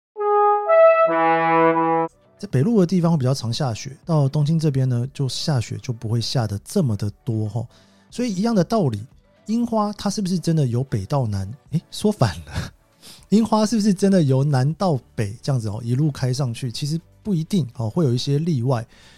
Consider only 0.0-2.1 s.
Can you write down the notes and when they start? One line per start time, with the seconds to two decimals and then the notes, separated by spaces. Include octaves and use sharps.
0.19 G#4
0.68 E5
1.08 E3
1.73 E3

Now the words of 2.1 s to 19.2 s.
在北陆的地方会比较常下雪，到东京这边呢，就下雪就不会下得这么的多哈。所以一样的道理，樱花它是不是真的由北到南？诶，说反了，樱花是不是真的由南到北这样子哦，一路开上去？其实不一定哦，会有一些例外。